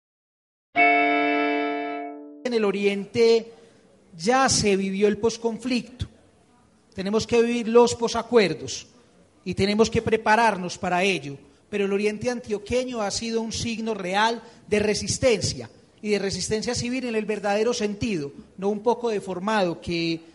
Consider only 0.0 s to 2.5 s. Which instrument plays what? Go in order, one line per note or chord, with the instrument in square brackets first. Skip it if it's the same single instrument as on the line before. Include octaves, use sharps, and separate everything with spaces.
[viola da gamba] D4 E4 A4 [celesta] F5 C#7 E7